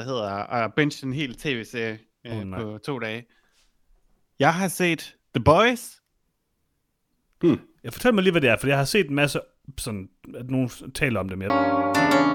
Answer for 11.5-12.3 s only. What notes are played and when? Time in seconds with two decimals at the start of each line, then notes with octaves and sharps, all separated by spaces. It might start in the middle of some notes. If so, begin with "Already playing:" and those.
Already playing: G2 F3 A#3 C#4
11.94 E2 C#3 E3 D4
12.11 C#4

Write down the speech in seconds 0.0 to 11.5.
hedder uh, Bench en hel tv-serie uh, oh, nej. på to dage. Jeg har set The Boys. Jeg fortæl mig lige, hvad det er, for jeg har set en masse, sådan, at nogen taler om det, men jeg